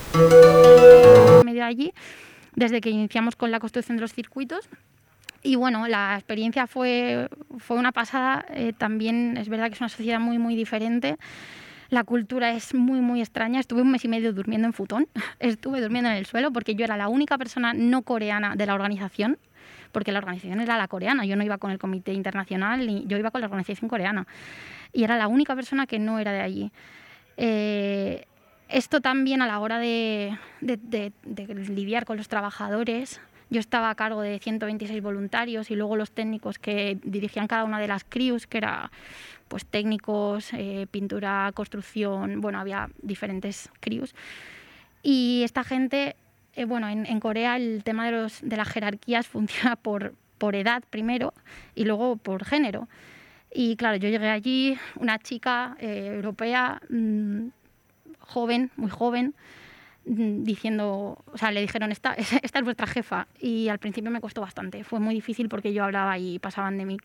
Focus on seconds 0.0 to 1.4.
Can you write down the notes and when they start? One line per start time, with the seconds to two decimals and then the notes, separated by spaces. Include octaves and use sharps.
0.14 E3
0.31 F#5
0.42 D5
0.64 B3
0.77 E5
0.90 F4
1.03 A2
1.15 A#2
1.27 E3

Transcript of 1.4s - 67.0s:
medio allí desde que iniciamos con la construcción de los circuitos. Y bueno, la experiencia fue, fue una pasada. Eh, también es verdad que es una sociedad muy, muy diferente. La cultura es muy, muy extraña. Estuve un mes y medio durmiendo en futón. Estuve durmiendo en el suelo porque yo era la única persona no coreana de la organización, porque la organización era la coreana. Yo no iba con el comité internacional, ni yo iba con la organización coreana. Y era la única persona que no era de allí. Eh, esto también a la hora de, lidiar con los trabajadores, yo estaba a cargo de 126 voluntarios y luego los técnicos que dirigían cada una de las crews, que era pues técnicos, eh, pintura, construcción, bueno, había diferentes crews. Y esta gente, eh, bueno, en, Corea el tema de, los, de las jerarquías funciona por, por edad primero y luego por género. Y claro, yo llegué allí, una chica eh, europea, mm, joven, muy joven, mm, diciendo, o sea, le dijeron, esta, esta es vuestra jefa. Y al principio me costó bastante, fue muy difícil porque yo hablaba y pasaban de mí